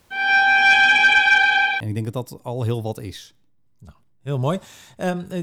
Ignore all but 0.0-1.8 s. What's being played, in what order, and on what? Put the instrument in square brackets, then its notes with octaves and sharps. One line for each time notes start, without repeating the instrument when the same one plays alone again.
[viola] G5 G#5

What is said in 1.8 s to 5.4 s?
En ik denk dat dat al heel wat is. Heel mooi. Um,